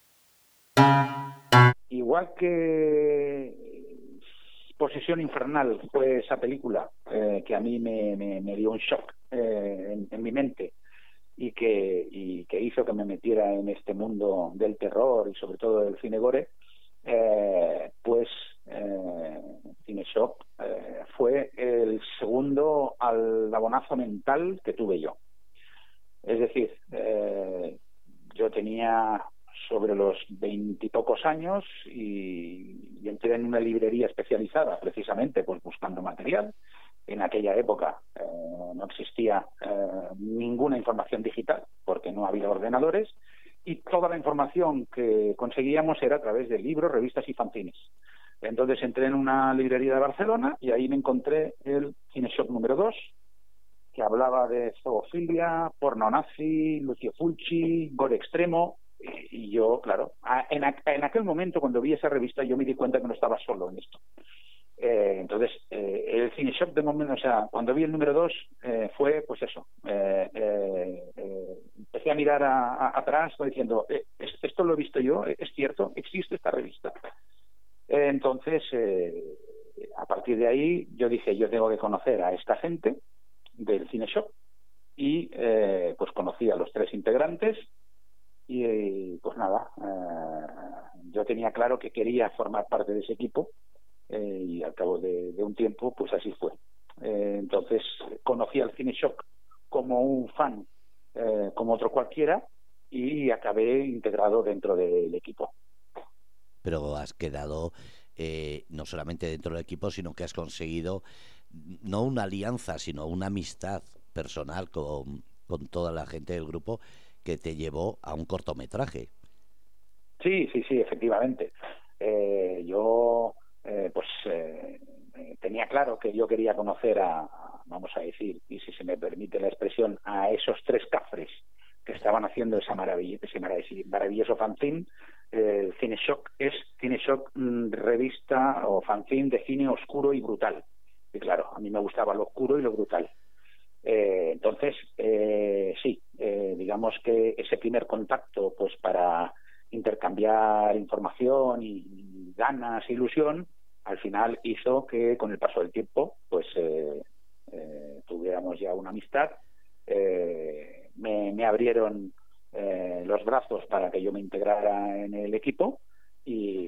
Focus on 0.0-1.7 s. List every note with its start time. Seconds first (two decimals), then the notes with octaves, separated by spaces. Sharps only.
0.77 C#3
1.52 B2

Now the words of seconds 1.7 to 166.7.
igual que Posesión Infernal fue esa película eh, que a mí me, dio un shock eh, en, mi mente y que, hizo que me metiera en este mundo del terror y sobre todo del cine gore, eh, pues CineShock eh, fue el segundo al abonazo mental que tuve yo. Es decir, yo tenía sobre los veintipocos años y, entré en una librería especializada precisamente pues buscando material. En aquella época eh, no existía eh, ninguna información digital porque no había ordenadores y toda la información que conseguíamos era a través de libros, revistas y fanzines. Entonces entré en una librería de Barcelona y ahí me encontré el Cineshop número 2, que hablaba de zoofilia, porno nazi, Lucio Fulci, gore extremo, y yo, claro, en, aquel momento cuando vi esa revista yo me di cuenta que no estaba solo en esto. Eh, entonces, eh, el Cine Shop de momento, o sea, cuando vi el número 2 eh, fue, pues eso, empecé a mirar atrás diciendo, esto lo he visto yo, es cierto, existe esta revista. entonces, a partir de ahí, yo dije, yo tengo que conocer a esta gente del Cine Shop y pues conocí a los tres integrantes y pues nada, yo tenía claro que quería formar parte de ese equipo eh, y al cabo de, un tiempo, pues así fue. Eh, entonces conocí al Cine Shock como un fan, eh, como otro cualquiera, y acabé integrado dentro del equipo. Pero has quedado no solamente dentro del equipo, sino que has conseguido no una alianza, sino una amistad personal con, con toda la gente del grupo que te llevó a un cortometraje. Sí, sí, sí, efectivamente. yo eh, pues eh, tenía claro que yo quería conocer a, vamos a decir, y si se me permite la expresión, a esos tres cafres que estaban haciendo esa maravilla, ese maravilloso fanzine. El Cine Shock es Cine Shock mm, revista o fanzine de cine oscuro y brutal. Y claro, a mí me gustaba lo oscuro y lo brutal. Eh, entonces, sí, digamos que ese primer contacto, pues para intercambiar información y ganas, ilusión, al final hizo que con el paso del tiempo pues eh, eh, tuviéramos ya una amistad. Eh, me, abrieron los brazos para que yo me integrara en el equipo y